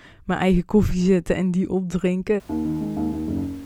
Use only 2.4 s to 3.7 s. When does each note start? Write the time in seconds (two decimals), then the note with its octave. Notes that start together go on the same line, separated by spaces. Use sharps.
2.49 D#2
2.65 D#3
2.81 G#3
2.96 D#2
3.12 D#2
3.27 F#1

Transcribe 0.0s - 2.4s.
mijn eigen koffie zetten en die opdrinken.